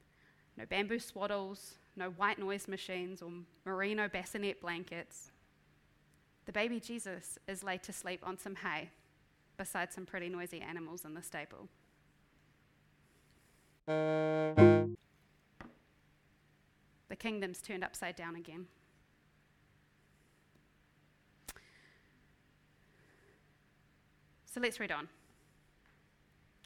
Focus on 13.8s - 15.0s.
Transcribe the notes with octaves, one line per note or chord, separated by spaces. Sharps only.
D#3
G#2 D#3 G#3 F4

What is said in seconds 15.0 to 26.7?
The kingdom's turned upside down again. So let's read on.